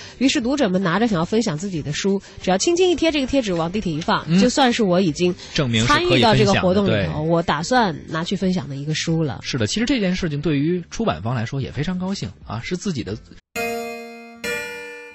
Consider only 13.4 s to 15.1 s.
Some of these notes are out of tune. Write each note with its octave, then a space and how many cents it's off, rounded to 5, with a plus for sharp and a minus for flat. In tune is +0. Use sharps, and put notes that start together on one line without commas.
A#3 +0 D#5 +5
D4 +0 A#4 +45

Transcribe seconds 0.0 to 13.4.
于是读者们拿着想要分享自己的书，只要轻轻一贴这个贴纸往地铁一放，就算是我已经证明参与到这个活动里头，我打算拿去分享的一个书了。是的，其实这件事情对于出版方来说也非常高兴啊，是自己的